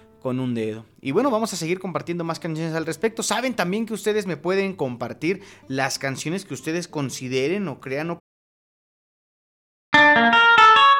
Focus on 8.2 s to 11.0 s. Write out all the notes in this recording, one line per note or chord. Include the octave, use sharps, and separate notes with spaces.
D4
A#3
A#4
A4
C#5